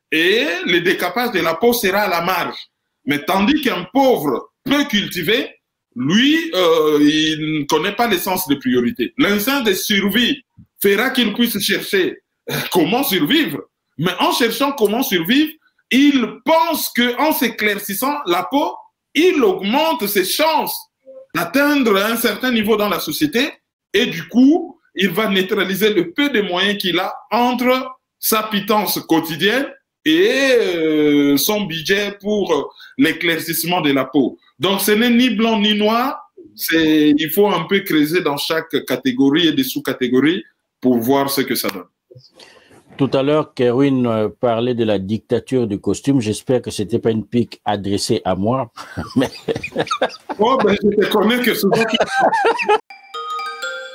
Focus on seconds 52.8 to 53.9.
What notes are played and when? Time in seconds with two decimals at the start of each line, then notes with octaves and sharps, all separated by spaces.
52.90 G5
53.14 A#4 D#6
53.30 D#6
53.39 G5
53.46 G6
53.62 C5 F6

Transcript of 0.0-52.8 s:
et le décapage de la peau sera à la marge. Mais tandis qu'un pauvre peu cultivé lui, euh, il ne connaît pas l'essence de priorité. L'instinct de survie fera qu'il puisse chercher euh, comment survivre. Mais en cherchant comment survivre, il pense que en s'éclaircissant la peau, il augmente ses chances d'atteindre un certain niveau dans la société et du coup, il va neutraliser le peu de moyens qu'il a entre sa pitance quotidienne et euh, son budget pour l'éclaircissement de la peau. Donc, ce n'est ni blanc ni noir. C'est, il faut un peu creuser dans chaque catégorie et des sous-catégories pour voir ce que ça donne. Tout à l'heure, Kerwin euh, parlait de la dictature du costume. J'espère que c'était pas une pique adressée à moi. Mais... oh, ben, je te connais que souvent